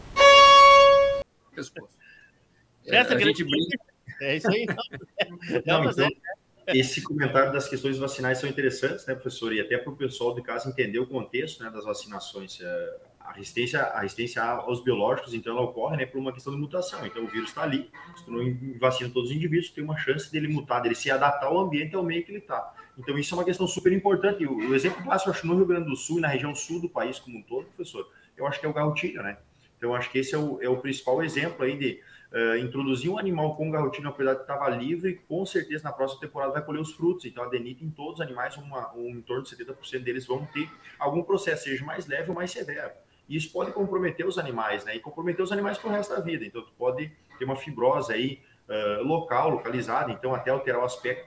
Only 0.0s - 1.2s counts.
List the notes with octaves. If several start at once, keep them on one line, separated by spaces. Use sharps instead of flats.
C#5